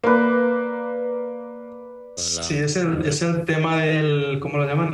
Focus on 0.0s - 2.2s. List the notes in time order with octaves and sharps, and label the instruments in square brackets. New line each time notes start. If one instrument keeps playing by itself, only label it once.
[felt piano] A#3 [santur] B4 D5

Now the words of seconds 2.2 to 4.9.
En la... Sí, es el, es el tema del, ¿cómo lo llaman?